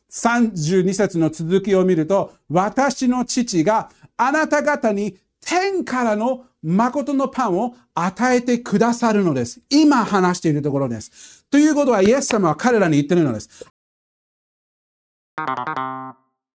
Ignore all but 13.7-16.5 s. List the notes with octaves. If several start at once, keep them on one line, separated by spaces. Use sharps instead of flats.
D#3
C3
B2
D#3
C3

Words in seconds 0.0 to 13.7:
32節の続きを見ると、私の父があなた方に天からの誠のパンを与えてくださるのです。今話しているところです。ということは、イエス様は彼らに言ってるのです。